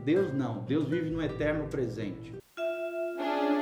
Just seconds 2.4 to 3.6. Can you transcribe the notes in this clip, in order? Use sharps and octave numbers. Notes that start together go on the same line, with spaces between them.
F4 E5
C#4 D4 G#4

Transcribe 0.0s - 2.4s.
Deus não. Deus vive no eterno presente.